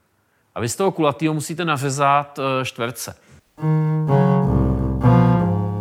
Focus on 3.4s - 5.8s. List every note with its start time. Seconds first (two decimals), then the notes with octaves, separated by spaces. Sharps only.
3.60 D#3
4.09 C#3 F#3
4.43 C2 A2
5.02 B2 F3
5.40 G#2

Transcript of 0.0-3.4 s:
A vy z toho kulatýho musíte nařezat eh, čtverce.